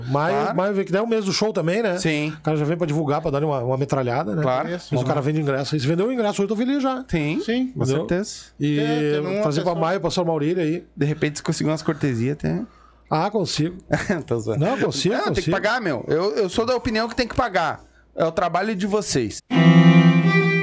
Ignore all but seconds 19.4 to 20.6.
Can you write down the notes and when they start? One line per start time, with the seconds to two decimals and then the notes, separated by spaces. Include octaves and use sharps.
19.50 E3 F3 C4
20.26 G4